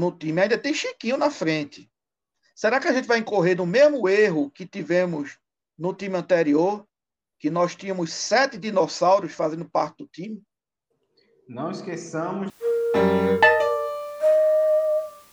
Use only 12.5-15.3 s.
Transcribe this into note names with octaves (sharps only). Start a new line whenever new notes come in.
A#4
F#2 G3
D#5 A5
D5
D#5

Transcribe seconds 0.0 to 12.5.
no time. Ainda tem Chiquinho na frente. Será que a gente vai incorrer no mesmo erro que tivemos no time anterior? Que nós tínhamos sete dinossauros fazendo parte do time? Não esqueçamos